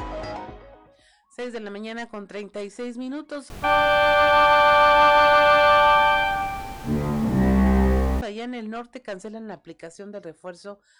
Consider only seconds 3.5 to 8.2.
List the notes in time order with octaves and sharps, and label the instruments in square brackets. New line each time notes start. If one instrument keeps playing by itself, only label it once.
[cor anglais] D4 [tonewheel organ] G5
[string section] D2
C2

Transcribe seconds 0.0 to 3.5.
6 de la mañana con 36 minutos.